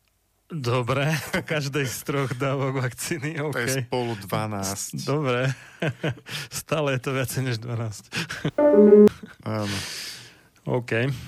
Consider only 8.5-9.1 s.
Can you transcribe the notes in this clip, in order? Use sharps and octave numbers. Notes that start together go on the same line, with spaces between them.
D4
G#3
G#3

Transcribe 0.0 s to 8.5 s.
Dobre, po každej z troch dávok vakcíny, okay. To je spolu 12. Dobre, stále je to viacej než 12.